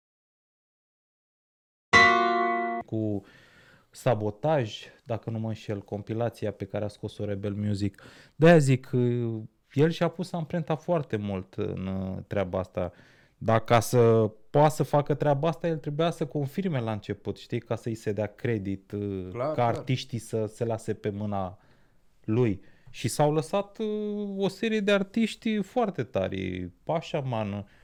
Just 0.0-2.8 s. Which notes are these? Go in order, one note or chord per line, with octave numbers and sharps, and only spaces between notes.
A#3 F4 F#4 C#6 B6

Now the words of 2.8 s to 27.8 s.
cu Sabotaj, dacă nu mă înșel, compilația pe care a scos-o Rebel Music. De-aia zic, uh, el și-a pus amprenta foarte mult în uh, treaba asta. Dar ca să poată să facă treaba asta, el trebuia să confirme la început, știi, ca să-i se dea credit, uh, Clar, ca clar. artiștii să se lase pe mâna lui. Și s-au lăsat uh, o serie de artiști foarte tari. Pașaman